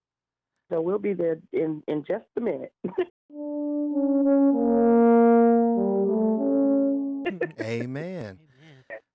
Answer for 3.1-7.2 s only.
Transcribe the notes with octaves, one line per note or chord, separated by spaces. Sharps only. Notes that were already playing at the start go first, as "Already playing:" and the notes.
D4
C#4
C#4
A#3
G3
A3
C#4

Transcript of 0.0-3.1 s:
so we'll be there in in just a minute.